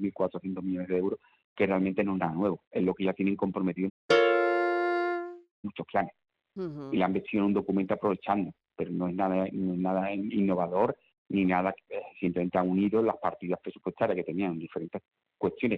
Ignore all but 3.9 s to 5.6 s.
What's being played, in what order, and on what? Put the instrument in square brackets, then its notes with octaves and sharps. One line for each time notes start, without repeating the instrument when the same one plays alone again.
[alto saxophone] F4 [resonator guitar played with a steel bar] A4 A#4 C#5